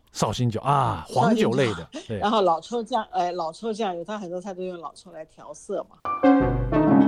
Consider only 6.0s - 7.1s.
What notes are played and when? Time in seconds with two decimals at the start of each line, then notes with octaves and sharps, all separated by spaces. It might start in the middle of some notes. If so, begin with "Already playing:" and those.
6.05 D6
6.23 C#4 C5 F#5
6.40 G1 B2
6.72 D#3 A3 D#4
6.87 C2 G#2 C#3